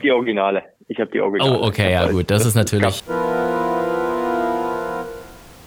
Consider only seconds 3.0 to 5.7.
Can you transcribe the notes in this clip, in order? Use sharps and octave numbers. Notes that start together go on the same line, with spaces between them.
F3 B3 E4 F4 A#4 B4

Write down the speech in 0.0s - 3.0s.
habe die Originale. Ich habe die Originale. Oh, okay, ja gut. Das ist natürlich.